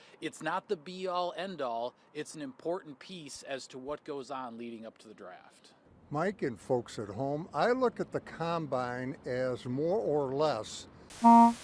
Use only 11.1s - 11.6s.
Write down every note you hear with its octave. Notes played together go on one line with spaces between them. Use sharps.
A#3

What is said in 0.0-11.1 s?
it's not the be all end all, it's an important piece as to what goes on leading up to the draft. Mike and folks at home, I look at the combine as more or less